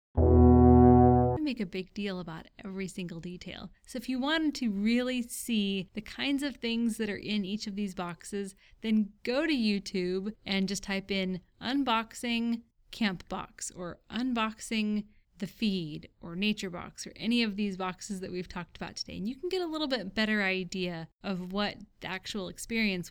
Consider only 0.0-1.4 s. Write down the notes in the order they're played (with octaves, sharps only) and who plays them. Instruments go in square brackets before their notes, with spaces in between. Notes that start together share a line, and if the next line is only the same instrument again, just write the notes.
[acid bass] E2 [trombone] B2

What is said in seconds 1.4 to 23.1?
of make a big deal about every single detail. So if you wanted to really see the kinds of things that are in each of these boxes, then go to YouTube and just type in unboxing camp box or unboxing the feed or nature box or any of these boxes that we've talked about today and you can get a little bit better idea of what the actual experience